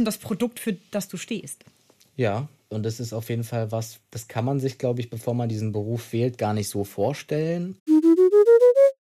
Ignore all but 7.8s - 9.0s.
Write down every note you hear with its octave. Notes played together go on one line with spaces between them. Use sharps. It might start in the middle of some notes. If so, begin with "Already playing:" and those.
D#4
E4
F#4
G#4
A#4
B4
C#5